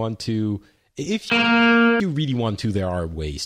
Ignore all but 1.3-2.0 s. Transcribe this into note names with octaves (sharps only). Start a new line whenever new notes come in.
A#3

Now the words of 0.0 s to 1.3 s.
want to? If